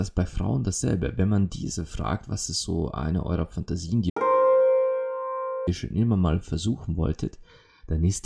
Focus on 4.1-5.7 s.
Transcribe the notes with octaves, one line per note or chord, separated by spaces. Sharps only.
A#4 C5